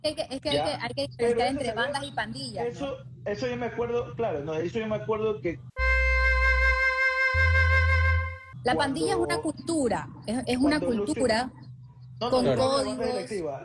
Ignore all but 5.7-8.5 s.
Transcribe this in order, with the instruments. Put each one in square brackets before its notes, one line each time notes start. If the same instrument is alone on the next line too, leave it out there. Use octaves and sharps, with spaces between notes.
[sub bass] B1 [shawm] C5
[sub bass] E2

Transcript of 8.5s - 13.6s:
La cuando- pandilla es una cultura, es, es una Lucio- cultura. No, con no, no, códigos.